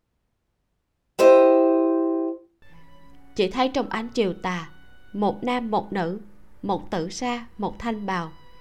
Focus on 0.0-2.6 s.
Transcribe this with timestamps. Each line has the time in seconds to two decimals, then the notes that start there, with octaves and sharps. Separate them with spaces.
1.19 E4 G4 C5 D#5